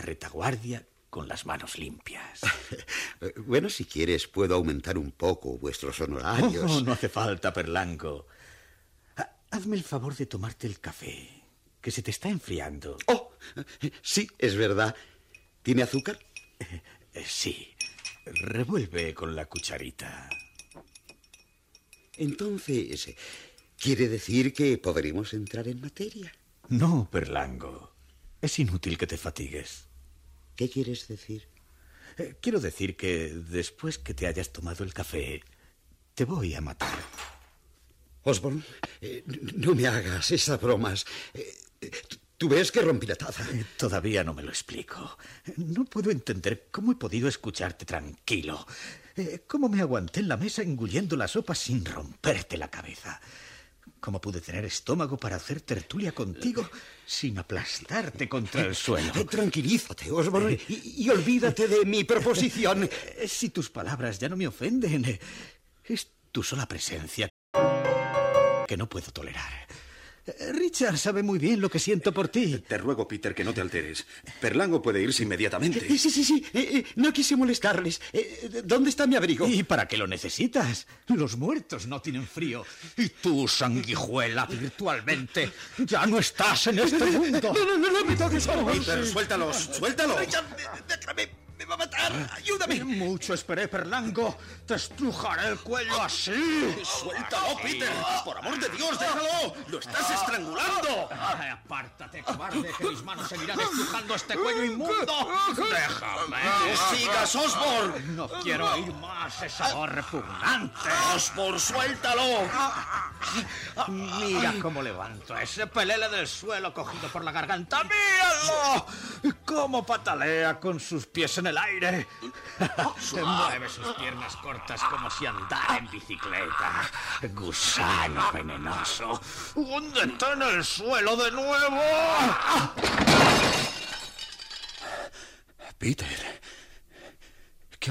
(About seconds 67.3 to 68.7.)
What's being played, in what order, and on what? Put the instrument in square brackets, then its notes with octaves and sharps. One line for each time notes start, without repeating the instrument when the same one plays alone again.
[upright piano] C3 D#3 C#5
C5
C#5
C#5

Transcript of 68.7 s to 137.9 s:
que no puedo tolerar. Richard sabe muy bien lo que siento por ti. Te ruego, Peter, que no te alteres. Perlango puede irse inmediatamente. Sí, sí, sí. Eh, eh, no quise molestarles. Eh, ¿Dónde está mi abrigo? ¿Y para qué lo necesitas? Los muertos no tienen frío. Y tú, sanguijuela, virtualmente, ya no estás en este mundo. No, no, no, no me toques, Peter, suéltalos, suéltalo. Déjame ¡Me va a matar! ¡Ayúdame! Mucho esperé, Perlango. Te estrujaré el cuello así. ¡Suéltalo, Peter! ¡Por amor de Dios, déjalo! ¡Lo estás estrangulando! Ay, apártate, cobarde, que mis manos seguirán estrujando este cuello inmundo. ¡Déjame! ¡Sigas, Osborne! No quiero oír más esa voz repugnante. ¡Osborne, suéltalo! Mira cómo levanto a ese pelele del suelo cogido por la garganta. ¡Míralo! ¡Cómo patalea con sus pies en el aire! Mueve sus piernas cortas como si andara en bicicleta. Gusano venenoso. ¡Húndete en el suelo de nuevo! Peter, ¿qué